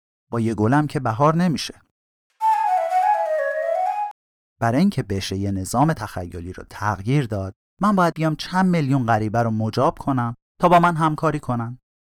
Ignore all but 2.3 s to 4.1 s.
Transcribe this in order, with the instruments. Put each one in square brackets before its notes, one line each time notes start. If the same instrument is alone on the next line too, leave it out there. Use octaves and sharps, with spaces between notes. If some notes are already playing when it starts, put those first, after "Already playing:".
[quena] A5
G#5
F#5
E5
F#5
G#5
E5
D#5
C#5
D#5
E5
F#5
G#5